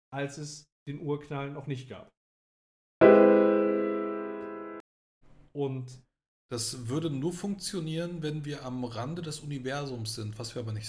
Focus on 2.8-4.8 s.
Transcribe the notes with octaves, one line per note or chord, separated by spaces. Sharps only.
G#3 C4 E4 G4 B4